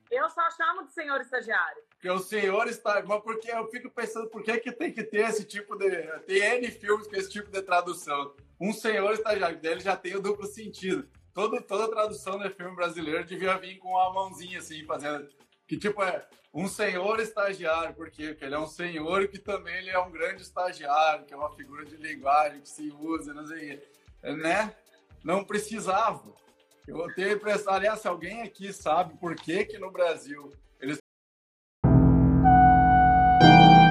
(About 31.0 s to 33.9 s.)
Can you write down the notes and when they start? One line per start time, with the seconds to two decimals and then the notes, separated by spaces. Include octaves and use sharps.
31.84 F1 B1 E2 C3
32.46 F#5
33.40 F1 E3 G3 B3 D#4 F5 G5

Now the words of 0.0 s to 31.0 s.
Eu só chamo de senhor estagiário. Porque o senhor está. Mas porque eu fico pensando por que, que tem que ter esse tipo de. Tem N filmes com esse tipo de tradução. Um senhor estagiário, dele já tem o duplo sentido. Todo, toda tradução de filme brasileiro devia vir com uma mãozinha assim, fazendo. Que tipo é um senhor estagiário, por quê? Porque ele é um senhor que também ele é um grande estagiário, que é uma figura de linguagem que se usa, não sei, né? Não precisava. Eu tenho a impressão, aliás, se alguém aqui sabe por que que no Brasil eles